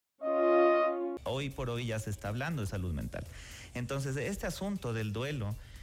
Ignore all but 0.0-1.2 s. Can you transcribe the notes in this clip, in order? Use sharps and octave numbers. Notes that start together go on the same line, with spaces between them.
C#4 F4 D#5